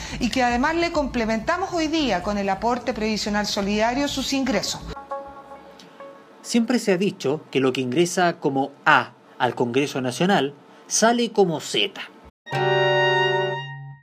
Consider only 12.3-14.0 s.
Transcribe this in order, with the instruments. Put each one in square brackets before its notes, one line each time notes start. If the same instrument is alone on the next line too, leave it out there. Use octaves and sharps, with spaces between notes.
[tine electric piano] C#3 G5 [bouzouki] G3 A3 [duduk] F#4 [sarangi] A#5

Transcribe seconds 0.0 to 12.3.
y que además le complementamos hoy día con el aporte previsional solidario sus ingresos. Siempre se ha dicho que lo que ingresa como A al Congreso Nacional sale como Z.